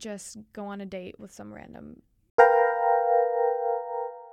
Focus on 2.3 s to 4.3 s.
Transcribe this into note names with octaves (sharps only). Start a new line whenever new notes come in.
A#4 B4 F5 G5 A#5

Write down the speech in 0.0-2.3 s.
just go on a date with some random,